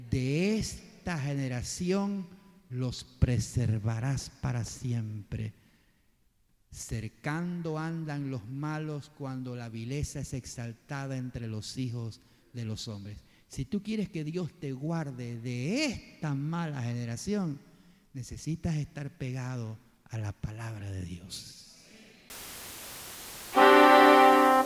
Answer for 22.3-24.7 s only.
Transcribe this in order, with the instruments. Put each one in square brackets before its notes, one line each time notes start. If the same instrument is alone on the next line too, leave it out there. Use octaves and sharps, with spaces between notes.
[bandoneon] C4 [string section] D4 F#4 G4